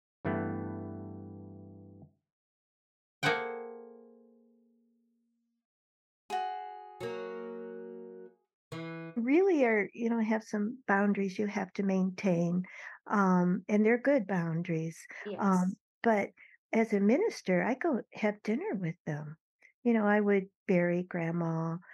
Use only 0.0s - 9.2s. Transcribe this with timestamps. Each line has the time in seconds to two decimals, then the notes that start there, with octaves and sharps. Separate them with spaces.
0.25 G2 E3 A3 B3
3.23 A#3 G#4 A4 C5 F#5 G5
6.30 F#4 G#4
7.01 F#3 A#3
8.72 E3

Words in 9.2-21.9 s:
really are, you know, have some boundaries you have to maintain. Um, and they're good boundaries. Um, yes. Um, but as a minister, I go have dinner with them you know, I would bury grandma